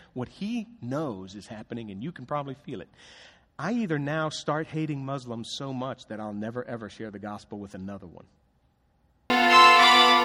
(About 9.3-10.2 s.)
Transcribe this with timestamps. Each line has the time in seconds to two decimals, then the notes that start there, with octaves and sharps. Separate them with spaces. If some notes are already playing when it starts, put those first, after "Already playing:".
Already playing: B3 F4 A4
9.50 C6 E6
9.77 B5 D6